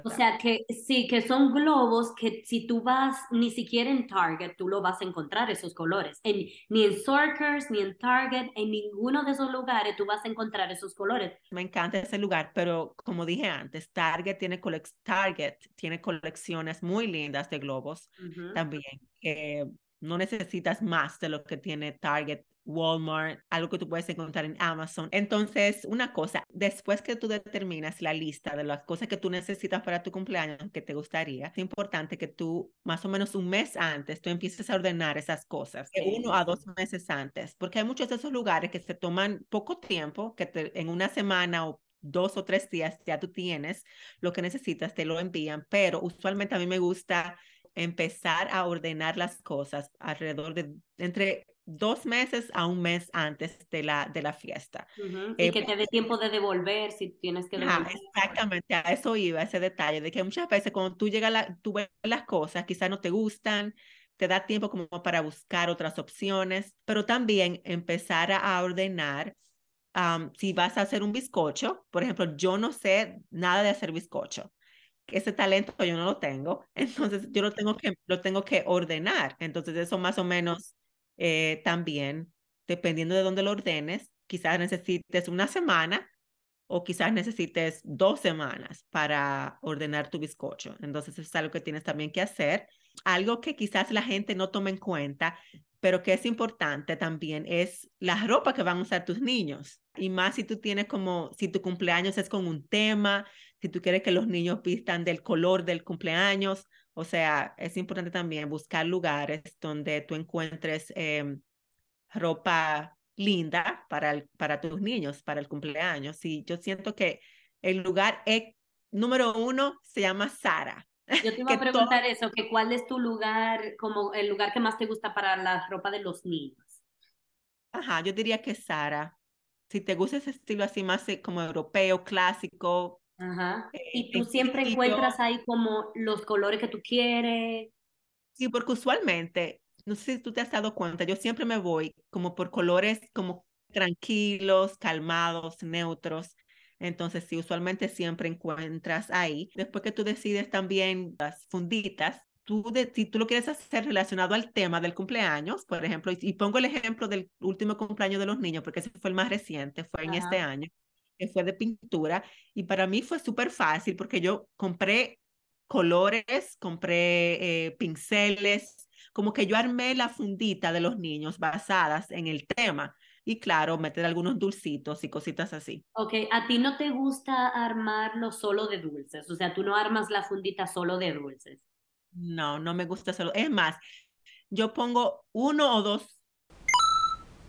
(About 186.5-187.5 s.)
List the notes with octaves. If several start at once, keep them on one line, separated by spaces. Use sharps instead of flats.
C7
B5
E6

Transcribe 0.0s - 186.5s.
O sea que sí, que son globos que si tú vas ni siquiera en Target, tú lo vas a encontrar esos colores. En, ni en Sorkers, ni en Target, en ninguno de esos lugares tú vas a encontrar esos colores. Me encanta ese lugar, pero como dije antes, Target tiene, Target tiene colecciones muy lindas de globos también. no necesitas más de lo que tiene Target Walmart, algo que tú puedes encontrar en Amazon. Entonces, una cosa, después que tú determinas la lista de las cosas que tú necesitas para tu cumpleaños que te gustaría, es importante que tú más o menos un mes antes tú empieces a ordenar esas cosas, uno a dos meses antes, porque hay muchos de esos lugares que se toman poco tiempo, que en una semana o dos o tres días ya tú tienes lo que necesitas, te lo envían, pero usualmente a mí me gusta empezar a ordenar las cosas alrededor de entre dos meses a un mes antes de la, de la fiesta. y eh, que te dé tiempo de devolver si tienes que devolver. exactamente, a eso iba ese detalle, de que muchas veces cuando tú llegas, la, tú ves las cosas, quizás no te gustan, te da tiempo como para buscar otras opciones, pero también empezar a ordenar si vas a hacer un bizcocho, por ejemplo, yo no sé nada de hacer bizcocho ese talento yo no lo tengo, entonces yo lo tengo que, lo tengo que ordenar. Entonces eso más o menos eh, también, dependiendo de dónde lo ordenes, quizás necesites una semana o quizás necesites dos semanas para ordenar tu bizcocho. Entonces es algo que tienes también que hacer. Algo que quizás la gente no tome en cuenta, pero que es importante también es la ropa que van a usar tus niños. Y más si tú tienes como, si tu cumpleaños es con un tema, si tú quieres que los niños vistan del color del cumpleaños, o sea, es importante también buscar lugares donde tú encuentres em, ropa linda para, para tus niños, para el cumpleaños. Y yo siento que el lugar e, número uno se llama Sara. Yo te iba a preguntar eso, que cuál es tu lugar, como el lugar que más te gusta para la ropa de los niños. Ajá, yo diría que Sara. Si te gusta ese estilo así más eh, como europeo, clásico. Ajá. Eh, y tú siempre encuentras ahí como los colores que tú quieres. Sí, porque usualmente, no sé si tú te has dado cuenta, yo siempre me voy como por colores como tranquilos, calmados, neutros. Entonces, sí, usualmente siempre encuentras ahí. Después que tú decides también las funditas, tú de, si tú lo quieres hacer relacionado al tema del cumpleaños, por ejemplo, y, pongo el ejemplo del último cumpleaños de los niños, porque ese fue el más reciente, fue en este año, que fue de pintura, y para mí fue súper fácil porque yo compré colores, compré eh, pinceles, como que yo armé la fundita de los niños basadas en el tema. Y claro, meter algunos dulcitos y cositas así. Ok, ¿a ti no te gusta armarlo solo de dulces? O sea, tú no armas la fundita solo de dulces. No, no me gusta solo. Es más, yo pongo uno o dos,